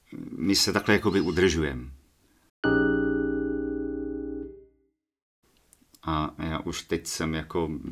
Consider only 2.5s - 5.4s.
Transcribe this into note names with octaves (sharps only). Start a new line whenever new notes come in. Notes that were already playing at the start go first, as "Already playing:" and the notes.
A#1 C#4 D#4 G4 G#4 F#6